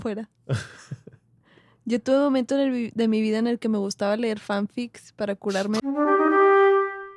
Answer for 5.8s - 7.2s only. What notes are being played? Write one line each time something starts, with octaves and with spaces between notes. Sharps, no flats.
C#4
D4
G4
D#4
G4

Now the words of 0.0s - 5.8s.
fuera. Yo tuve un momento en el de mi vida en el que me gustaba leer fanfics para curarme